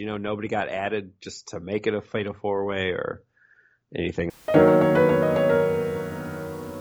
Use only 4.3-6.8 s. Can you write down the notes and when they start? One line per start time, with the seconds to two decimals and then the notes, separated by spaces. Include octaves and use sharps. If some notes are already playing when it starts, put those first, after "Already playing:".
4.48 D#5
4.54 D#3 F#3 A#3 C#5
4.68 C#5
4.81 C#5
4.95 B4
5.09 C#5
5.22 D#5
5.36 C#5
5.49 A#4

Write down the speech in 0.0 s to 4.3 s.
You know, nobody got added just to make it a fatal four way or anything